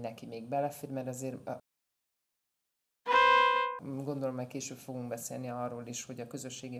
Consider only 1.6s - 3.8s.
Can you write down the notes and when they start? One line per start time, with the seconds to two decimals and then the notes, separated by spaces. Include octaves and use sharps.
3.06 B4 C5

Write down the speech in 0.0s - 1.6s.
neki még belefér, mert azért